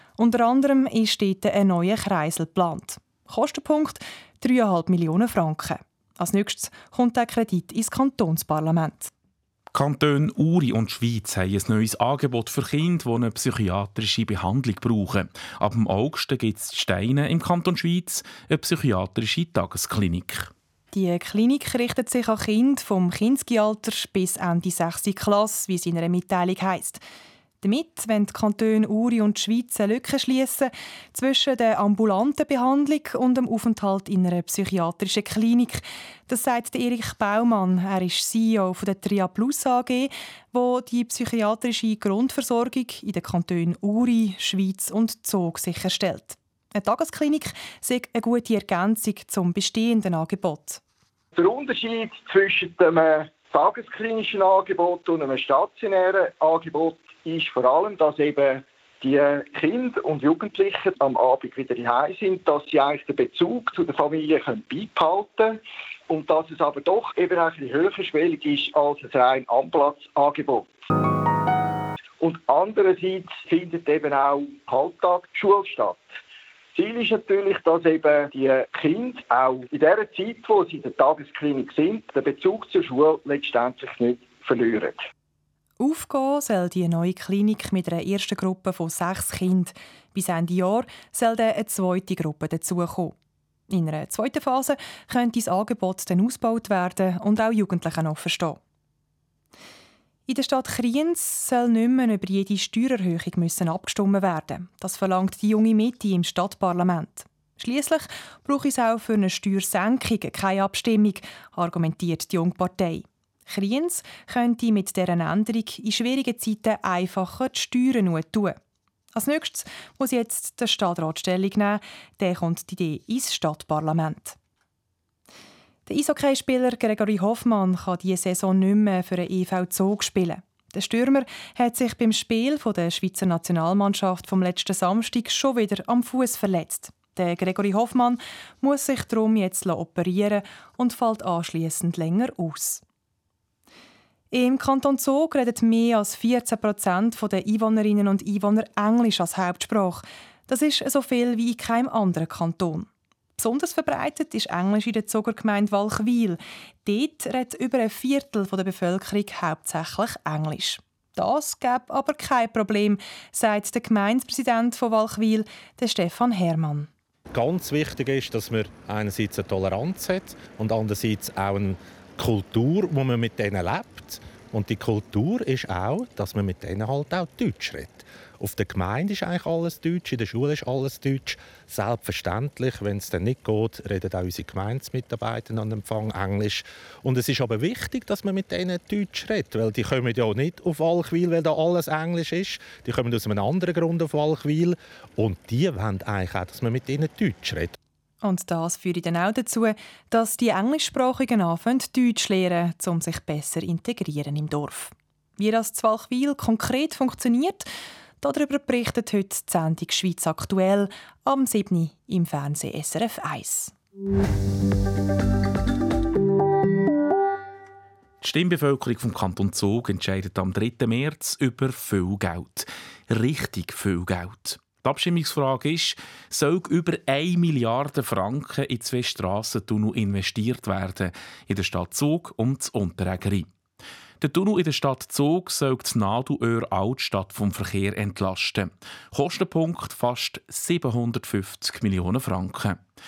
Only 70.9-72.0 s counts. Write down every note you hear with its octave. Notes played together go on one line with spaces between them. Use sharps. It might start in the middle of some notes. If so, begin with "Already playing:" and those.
Already playing: G#2 D#3 F#3 B3 D#6
C#6
A#5
F#5